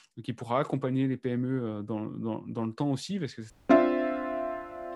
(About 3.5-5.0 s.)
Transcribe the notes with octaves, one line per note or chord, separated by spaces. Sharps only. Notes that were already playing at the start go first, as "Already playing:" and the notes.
C4 D4 F4 E5